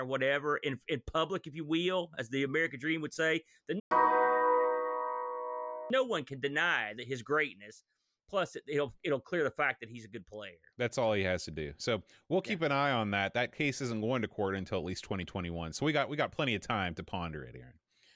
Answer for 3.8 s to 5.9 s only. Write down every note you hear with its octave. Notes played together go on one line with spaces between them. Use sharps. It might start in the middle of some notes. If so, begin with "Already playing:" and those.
D#4 F#4 B4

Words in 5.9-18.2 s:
no one can deny that his greatness. Plus, it, it'll it'll clear the fact that he's a good player. That's all he has to do. So we'll keep an eye on that. That case isn't going to court until at least 2021. So we got we got plenty of time to ponder it, Aaron.